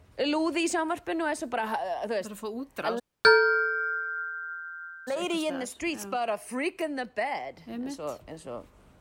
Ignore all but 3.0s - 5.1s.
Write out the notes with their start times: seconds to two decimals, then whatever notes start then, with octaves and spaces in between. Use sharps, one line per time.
3.25 A4 A#5 F6 G6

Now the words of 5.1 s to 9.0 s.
lady in the streets Já. but a freak in the bed. Eins og eins